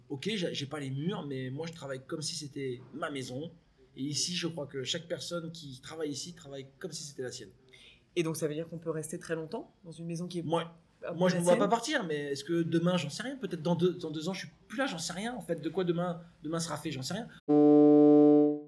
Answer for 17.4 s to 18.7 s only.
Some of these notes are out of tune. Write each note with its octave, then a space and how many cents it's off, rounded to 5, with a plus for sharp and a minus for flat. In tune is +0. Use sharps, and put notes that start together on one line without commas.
D3 +15